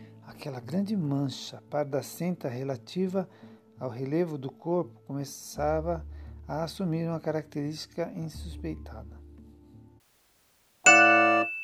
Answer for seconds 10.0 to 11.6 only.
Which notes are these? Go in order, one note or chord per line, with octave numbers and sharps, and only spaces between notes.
A2 D5 F5 F#5 E7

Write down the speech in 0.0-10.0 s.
aquela grande mancha pardacenta relativa ao relevo do corpo começava a assumir uma característica insuspeitada.